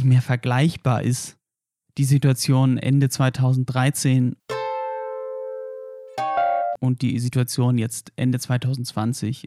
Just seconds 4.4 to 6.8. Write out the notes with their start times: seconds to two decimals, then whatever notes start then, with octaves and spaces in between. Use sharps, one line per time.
4.50 A4 C5 A5
6.18 D#4 C#5 G5
6.37 D5 F5